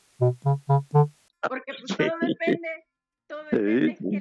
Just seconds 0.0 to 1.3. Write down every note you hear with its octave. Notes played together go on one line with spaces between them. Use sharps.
B2
C#3
C#3
D3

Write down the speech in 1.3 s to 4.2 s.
Porque pues todo depende, todo depende de qué